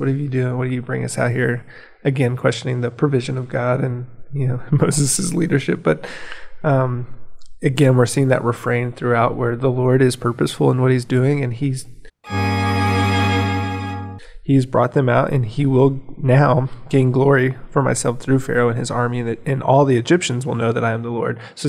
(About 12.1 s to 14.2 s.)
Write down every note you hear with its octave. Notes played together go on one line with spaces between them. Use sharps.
G2 A#3 C#4 G#5 D#6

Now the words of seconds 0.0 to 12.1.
What are you doing? What do you bring us out here? Again, questioning the provision of God and you know Moses' leadership. But um, again, we're seeing that refrain throughout, where the Lord is purposeful in what He's doing, and He's